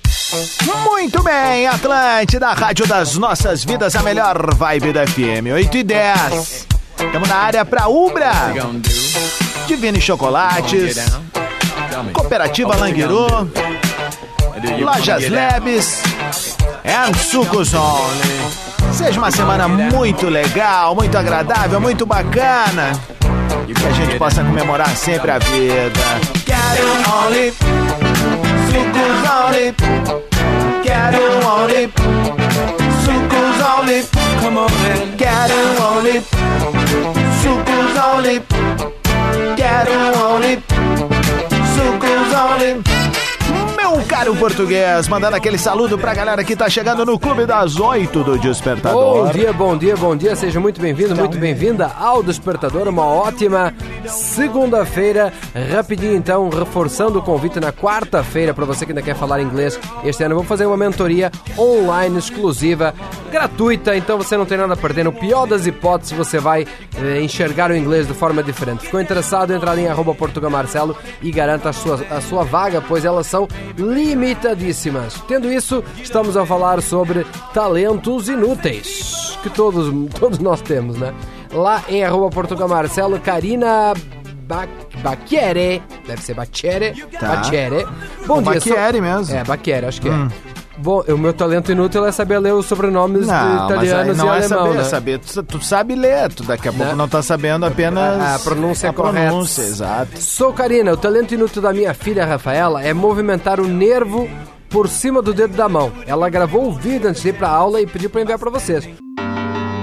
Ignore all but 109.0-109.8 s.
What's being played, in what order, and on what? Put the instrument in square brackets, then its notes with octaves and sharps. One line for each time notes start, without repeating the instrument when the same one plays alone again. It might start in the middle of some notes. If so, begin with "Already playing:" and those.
Already playing: [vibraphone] C4
[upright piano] G2 [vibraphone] A#3
[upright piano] G2
[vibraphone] G#4
[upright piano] G2
[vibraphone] G3